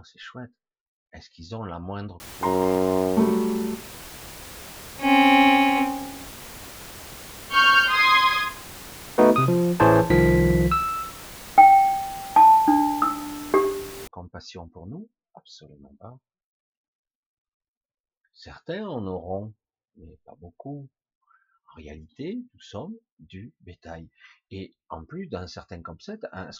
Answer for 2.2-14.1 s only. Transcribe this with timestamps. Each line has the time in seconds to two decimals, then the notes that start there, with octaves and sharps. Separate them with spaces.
2.43 F#2 A#5 C6
3.17 F#3 G3 A3
5.01 C4 C#4
7.52 C#6 F6 G6
7.88 C6 D#6 G#6
9.18 A3 B3 D#4 F#4 B4
9.36 C3 D#6
9.48 F3
9.80 A1 E3 G#4 C5 C#5 A5
10.10 C2 D#3 F3 B6
10.71 E6
11.58 G5
12.36 A5
12.68 D4
13.02 E6
13.54 G4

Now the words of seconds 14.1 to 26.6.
compassion pour nous? Absolument pas. Certains en auront, mais pas beaucoup. En réalité, nous sommes du bétail. Et en plus d'un certain concept, ce